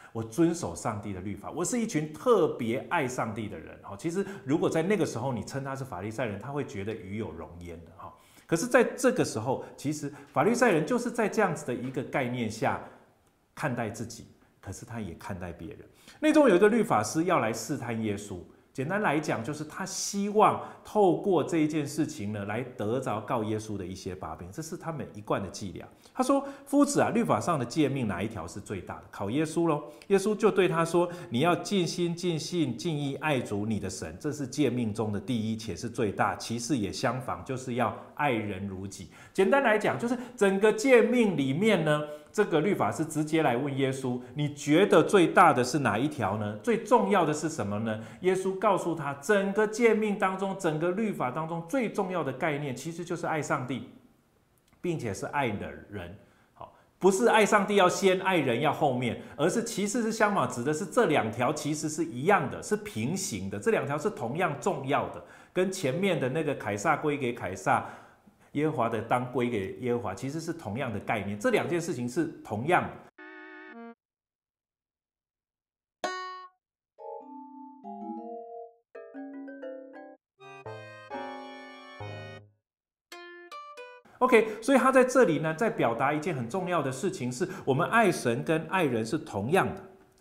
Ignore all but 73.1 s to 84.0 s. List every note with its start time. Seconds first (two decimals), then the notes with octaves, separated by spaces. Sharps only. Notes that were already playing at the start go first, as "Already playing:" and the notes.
73.18 D#4 F#4 A5
73.70 A#3
76.04 F#4
76.98 A4 A#4 C#5 D#5 G#5 A5
77.20 C4 D4 A5
77.83 G#3 G4 F5 G5 G#5
78.01 A3 A#3 E4 G#5
78.17 A#4 E5 F5
78.95 G#4 A#4 D5 E5
79.14 C#4 D5 G5
79.33 C#4 F4
79.48 C#5
79.62 D#4 B4 C5 E5
79.93 D#4 F#4 D5 G5
80.40 C#3 G4 D#6
80.66 A2 C5 D#5
81.10 C4 F#4 G#4 C#5 D5 G#5 A#5 C#6
82.00 D#2 G#2 D#5 F#5
83.12 F4
83.52 D5
83.77 B4